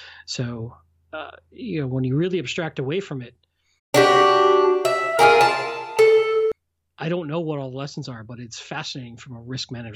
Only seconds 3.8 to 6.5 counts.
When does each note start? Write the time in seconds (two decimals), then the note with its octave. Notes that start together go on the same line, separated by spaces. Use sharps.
3.94 D4 F#4 G4
4.85 E5
5.19 F4 G4 G#4 A#4
5.41 A5
5.99 A4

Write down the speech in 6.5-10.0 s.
I don't know what all the lessons are, but it's fascinating from a risk manager